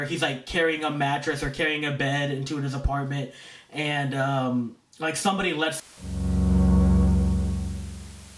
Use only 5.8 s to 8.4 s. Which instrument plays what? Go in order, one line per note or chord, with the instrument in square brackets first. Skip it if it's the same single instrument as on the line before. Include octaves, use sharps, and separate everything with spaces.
[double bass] C#2 F#2